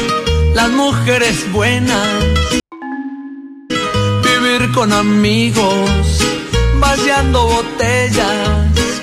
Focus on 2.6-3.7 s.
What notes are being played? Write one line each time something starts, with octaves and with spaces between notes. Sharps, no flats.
E4
C4
C#4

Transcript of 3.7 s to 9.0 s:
vivir con amigos vaciando botellas.